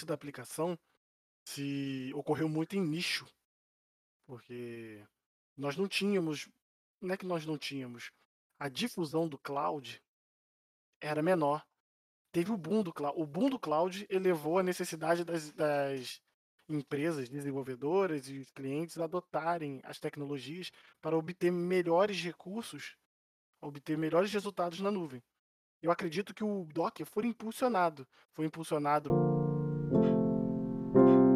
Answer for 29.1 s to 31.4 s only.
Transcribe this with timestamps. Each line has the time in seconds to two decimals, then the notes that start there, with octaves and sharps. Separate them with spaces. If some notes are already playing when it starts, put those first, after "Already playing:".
Already playing: D3 F3 A#3 F4
29.90 C3 F3 A3
30.94 C3 G3 C4 F4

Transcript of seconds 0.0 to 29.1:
da aplicação se ocorreu muito em nicho, porque nós não tínhamos, não é que nós não tínhamos, a difusão do cloud era menor. Teve o boom do cloud. O boom do cloud elevou a necessidade das, das empresas desenvolvedoras e clientes adotarem as tecnologias para obter melhores recursos obter melhores resultados na nuvem. Eu acredito que o Docker foi impulsionado. Foi impulsionado